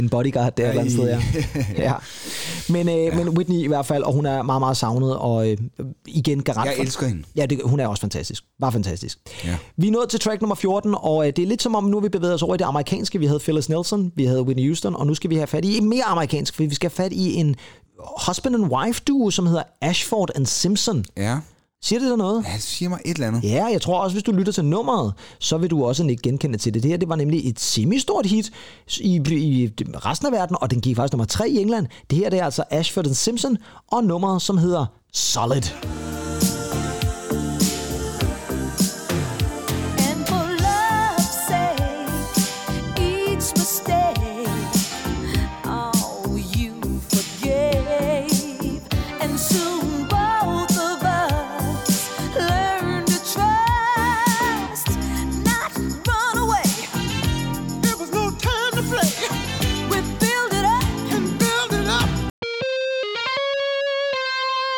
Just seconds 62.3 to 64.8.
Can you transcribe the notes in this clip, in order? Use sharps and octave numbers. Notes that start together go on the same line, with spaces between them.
A#4
C5
G#4
A#4
C5
C#5
C5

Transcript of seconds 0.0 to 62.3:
en bodyguard der et eller andet sted, ja. ja. Men, øh, ja. men Whitney i hvert fald, og hun er meget, meget savnet, og øh, igen garant Jeg for- elsker hende. Ja, det, hun er også fantastisk. Bare fantastisk. Ja. Vi er nået til track nummer 14, og øh, det er lidt som om, nu vi bevæget os over i det amerikanske. Vi havde Phyllis Nelson, vi havde Whitney Houston, og nu skal vi have fat i mere amerikansk, for vi skal have fat i en husband and wife duo, som hedder Ashford and Simpson. Ja. Siger det der noget? Ja, det siger mig et eller andet. Ja, jeg tror også, hvis du lytter til nummeret, så vil du også ikke genkende til det. Det her det var nemlig et semistort hit i, i resten af verden, og den gik faktisk nummer 3 i England. Det her det er altså Ashford and Simpson, og nummeret, som hedder Solid. And